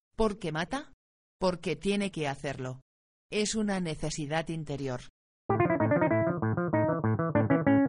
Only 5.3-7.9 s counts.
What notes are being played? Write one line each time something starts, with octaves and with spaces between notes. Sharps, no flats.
A2 G4
F4
F3 E4
A2 D#4
D4
F3
D#4
A2 E4
F3
A2
F3
A2 D#4
E3
A2
E3
A2 D4
E3 C#4
A2 C#4